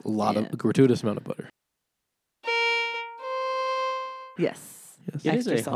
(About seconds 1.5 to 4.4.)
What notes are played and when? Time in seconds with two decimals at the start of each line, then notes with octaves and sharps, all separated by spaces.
2.45 A#4
3.21 C5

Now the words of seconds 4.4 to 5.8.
Yes. Yes. It is Extra a salt.